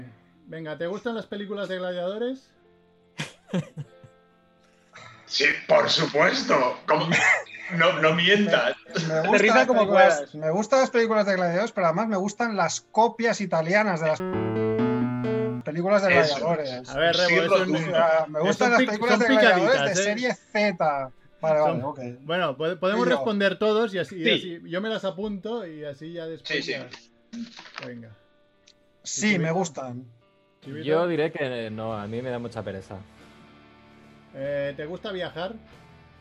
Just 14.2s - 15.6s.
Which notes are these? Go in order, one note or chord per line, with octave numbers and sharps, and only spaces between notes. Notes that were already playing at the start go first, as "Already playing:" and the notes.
Already playing: F#3
A2
A3
B2
B2
A3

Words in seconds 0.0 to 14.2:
Eh, venga, ¿te gustan las películas de gladiadores? Sí, por supuesto. ¿Cómo? No, no mientas. Me gustan, las como películas, puedas. me gustan las películas de gladiadores, pero además me gustan las copias italianas de las